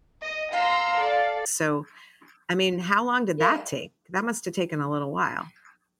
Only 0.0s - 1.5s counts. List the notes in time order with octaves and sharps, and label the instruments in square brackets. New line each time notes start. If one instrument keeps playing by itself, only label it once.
[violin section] D#5
[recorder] F5 [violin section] A#5 C6 E6
[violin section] A4 D5